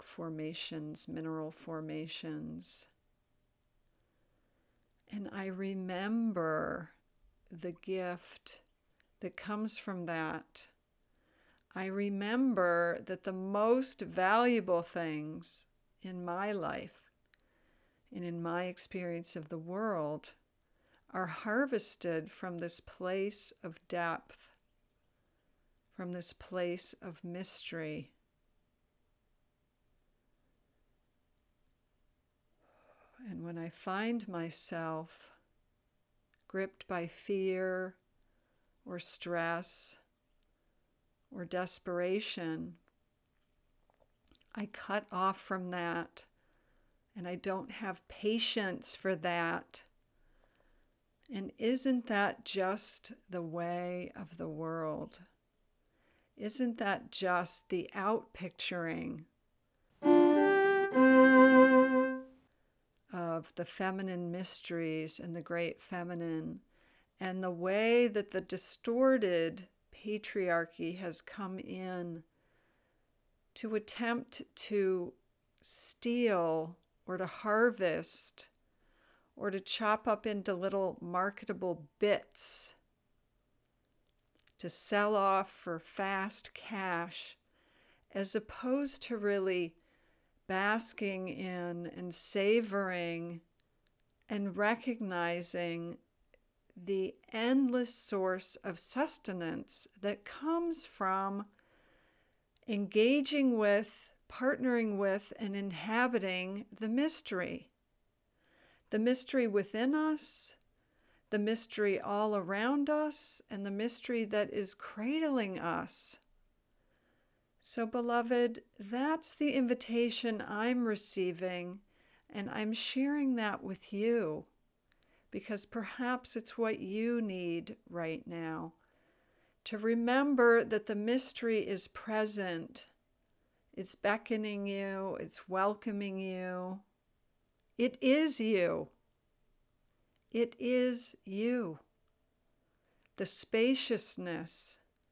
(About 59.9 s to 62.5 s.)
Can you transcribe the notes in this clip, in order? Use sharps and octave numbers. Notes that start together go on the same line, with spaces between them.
D4 F4
G4
C4 C5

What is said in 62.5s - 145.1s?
of the feminine mysteries and the great feminine and the way that the distorted patriarchy has come in to attempt to steal or to harvest or to chop up into little marketable bits to sell off for fast cash as opposed to really basking in and savoring and recognizing the endless source of sustenance that comes from engaging with partnering with and inhabiting the mystery. The mystery within us, the mystery all around us, and the mystery that is cradling us. So, beloved, that's the invitation I'm receiving, and I'm sharing that with you because perhaps it's what you need right now. To remember that the mystery is present, it's beckoning you, it's welcoming you. It is you. It is you. The spaciousness.